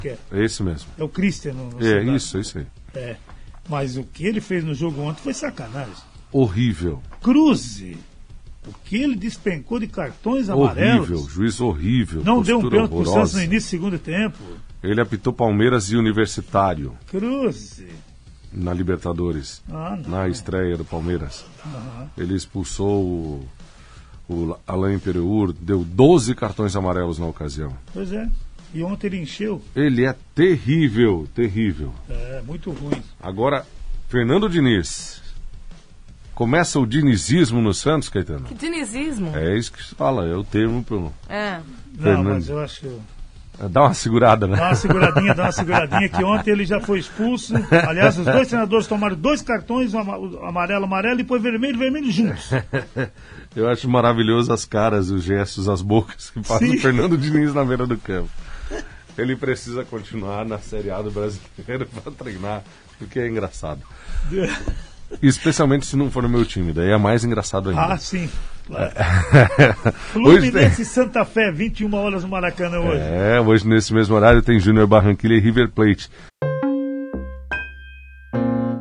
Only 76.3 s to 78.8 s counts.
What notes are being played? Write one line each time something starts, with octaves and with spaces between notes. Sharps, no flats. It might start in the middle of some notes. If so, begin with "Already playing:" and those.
D3 C5
C#4
C2
G6 D#7
A#2 C4